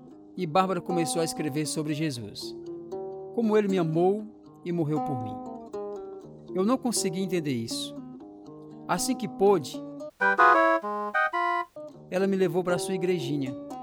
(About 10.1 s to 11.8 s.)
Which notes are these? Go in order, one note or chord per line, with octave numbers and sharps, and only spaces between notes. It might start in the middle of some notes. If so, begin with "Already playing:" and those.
G3 B4 G5
F4 F#4 G#4 B4
E4 C#5
G#3
D#5 F#5 G5
F4 B5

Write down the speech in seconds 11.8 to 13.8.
ela me levou para sua igrejinha